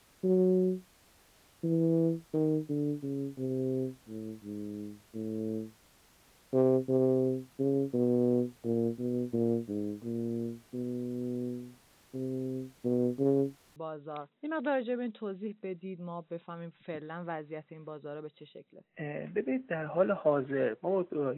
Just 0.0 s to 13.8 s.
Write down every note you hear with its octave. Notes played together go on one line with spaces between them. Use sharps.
F#3
E3
D#3
D3
C#3
C3
A2
G#2
A2
C3
C3
C#3
B2
A#2
B2
A#2
G#2
A#2
B2
C3
B2
C#3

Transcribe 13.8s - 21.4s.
بازار؟ یه مقدار راجع به این توضیح بدید ما بفهمیم فعلا وضعیت این بازار به چه شکله ببینید در حال حاضر ما